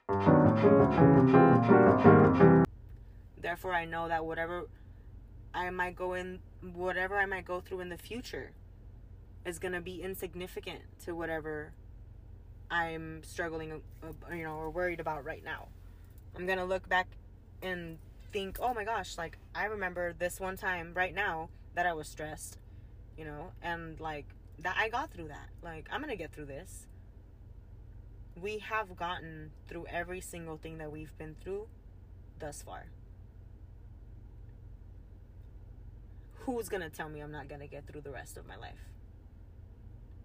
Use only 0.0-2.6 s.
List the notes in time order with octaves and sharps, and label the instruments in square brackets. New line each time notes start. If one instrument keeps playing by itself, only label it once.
[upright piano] G2
D#3 F#3 B3 D4
A2
F3 G#3 C#4
D2
C#3 E3
C3
E3 G#3 C4 F4
A#2
G3 A#3 D4 F#4
G#1
G#2 D#3 G3 A#3
F2
C3 E3 G3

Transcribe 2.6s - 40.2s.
Therefore, I know that whatever I might go in, whatever I might go through in the future, is gonna be insignificant to whatever I'm struggling, uh, you know, or worried about right now. I'm gonna look back and think, oh my gosh, like I remember this one time right now that I was stressed, you know, and like that I got through that. Like I'm gonna get through this. We have gotten through every single thing that we've been through thus far. Who's gonna tell me I'm not gonna get through the rest of my life?